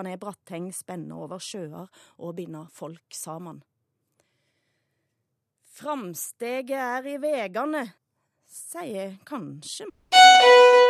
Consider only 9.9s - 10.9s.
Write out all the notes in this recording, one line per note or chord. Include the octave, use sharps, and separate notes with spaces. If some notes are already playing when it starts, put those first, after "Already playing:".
F#5
B4